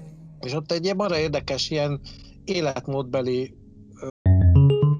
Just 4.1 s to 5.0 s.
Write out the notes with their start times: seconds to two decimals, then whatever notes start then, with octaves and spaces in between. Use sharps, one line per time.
4.26 F#2
4.41 F2
4.56 C#3
4.70 G#4
4.83 D3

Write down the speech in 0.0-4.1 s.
és ott egy ilyen arra érdekes ilyen életmódbeli